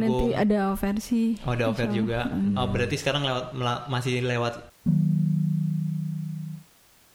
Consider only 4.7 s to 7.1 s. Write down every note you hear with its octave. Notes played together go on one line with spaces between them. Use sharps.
D#3 F#3 A#3